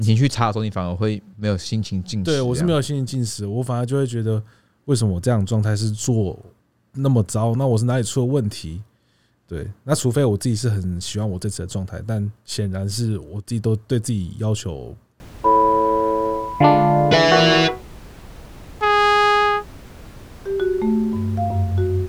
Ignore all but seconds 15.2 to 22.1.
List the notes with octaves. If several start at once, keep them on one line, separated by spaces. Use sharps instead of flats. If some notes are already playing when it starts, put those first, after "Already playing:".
A2 B5
D3 G#3 D4 F4
B4 E5
A#2 F#4
G#4
G4
F#4
A3
G2
F5
F#2
F#4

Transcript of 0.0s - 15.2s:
情绪差的时候，你反而会没有心情进食。对我是没有。心情进食，我反而就会觉得，为什么我这样状态是做那么糟？那我是哪里出了问题？对，那除非我自己是很喜欢我这次的状态，但显然是我自己都对自己要求，